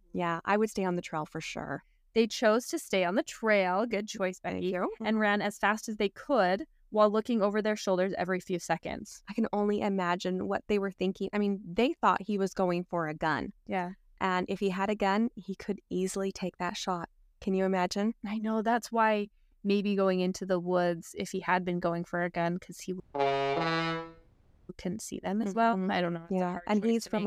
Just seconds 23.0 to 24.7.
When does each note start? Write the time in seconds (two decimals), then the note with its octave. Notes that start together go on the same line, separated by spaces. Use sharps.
23.15 C#3
23.57 E3